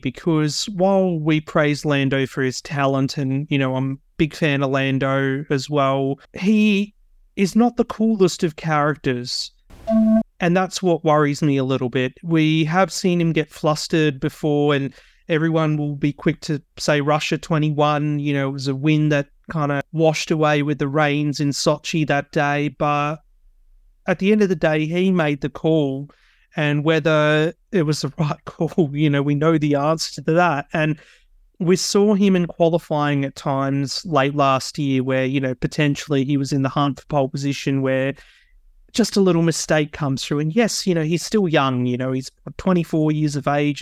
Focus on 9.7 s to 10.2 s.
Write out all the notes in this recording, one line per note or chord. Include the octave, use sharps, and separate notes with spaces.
A3